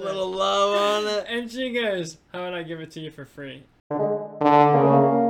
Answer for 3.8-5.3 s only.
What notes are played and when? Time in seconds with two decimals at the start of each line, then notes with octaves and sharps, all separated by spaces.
3.90 D3
3.99 G#3
4.41 D3
4.73 C#3 A#3
4.83 A3
4.93 A#3